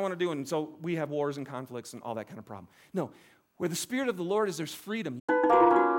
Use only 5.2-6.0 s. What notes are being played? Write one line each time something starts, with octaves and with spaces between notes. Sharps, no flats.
D#4 B4
D#4
A#3 F#4
F4
C#4
F#4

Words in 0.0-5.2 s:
want to do, and so we have wars and conflicts and all that kind of problem. No, where the Spirit of the Lord is, there's freedom.